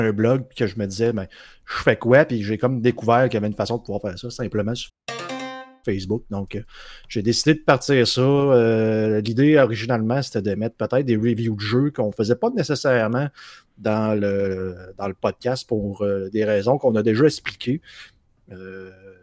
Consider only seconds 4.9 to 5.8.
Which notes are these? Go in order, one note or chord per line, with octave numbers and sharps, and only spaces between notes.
A#3
F3
C4
C4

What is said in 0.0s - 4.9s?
un blog que je me disais, ben, je fais quoi? Puis j'ai comme découvert qu'il y avait une façon de pouvoir faire ça simplement sur